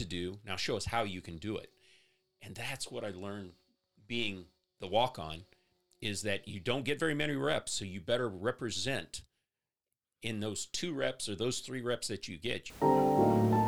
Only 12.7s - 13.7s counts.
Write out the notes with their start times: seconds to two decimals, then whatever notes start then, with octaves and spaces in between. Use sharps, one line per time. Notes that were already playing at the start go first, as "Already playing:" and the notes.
12.82 D3 G3 C4 A#5
13.17 A2 F#3 A#3 D#4
13.52 A5